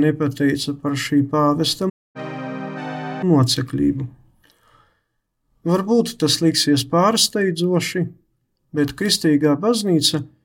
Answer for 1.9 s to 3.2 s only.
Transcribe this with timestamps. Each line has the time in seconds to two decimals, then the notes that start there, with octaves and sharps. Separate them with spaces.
2.15 C3 D#3 G3 C4 D#5 G5
2.75 F#5 A5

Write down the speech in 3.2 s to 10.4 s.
moceklību. Varbūt tas liksies pārsteidzoši, bet kristīgā baznīca,